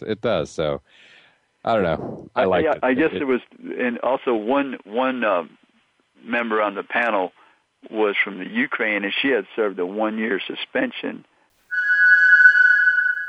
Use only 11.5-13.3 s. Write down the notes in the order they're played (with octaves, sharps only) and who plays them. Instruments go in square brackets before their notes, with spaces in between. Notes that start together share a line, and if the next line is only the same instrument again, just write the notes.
[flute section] F#6 G#6